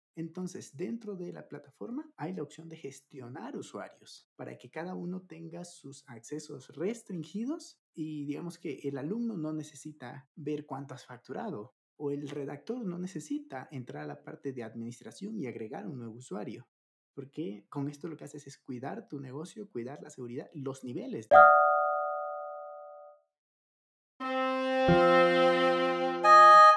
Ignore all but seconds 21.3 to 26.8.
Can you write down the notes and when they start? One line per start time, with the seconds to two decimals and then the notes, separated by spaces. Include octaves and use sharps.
21.31 D5 E5 F#5 D#6 F6
24.21 C4
24.88 F3
26.24 D#5 G#5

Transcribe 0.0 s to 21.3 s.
entonces, dentro de la plataforma hay la opción de gestionar usuarios para que cada uno tenga sus accesos restringidos y digamos que el alumno no necesita ver cuánto has facturado o el redactor no necesita entrar a la parte de administración y agregar un nuevo usuario. Porque con esto lo que haces es cuidar tu negocio, cuidar la seguridad, los niveles